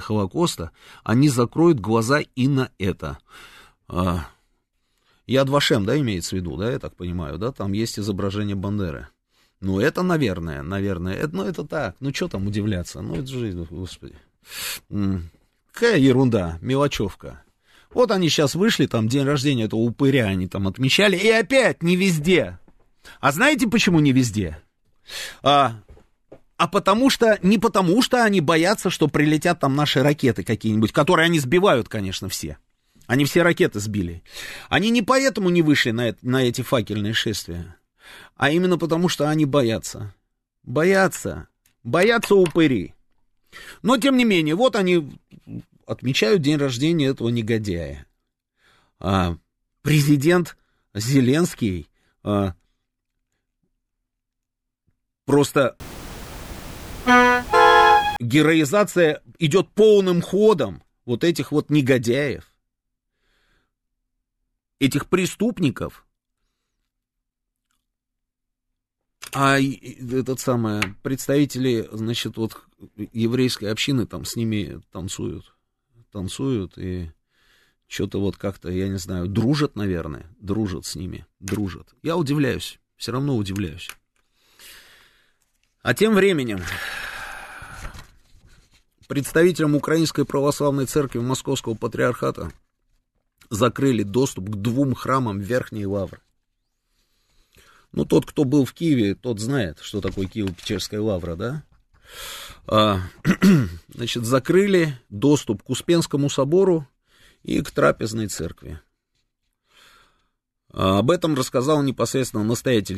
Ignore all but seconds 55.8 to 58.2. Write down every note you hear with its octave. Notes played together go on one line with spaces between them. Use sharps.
B3
F4 A4 B4 G#5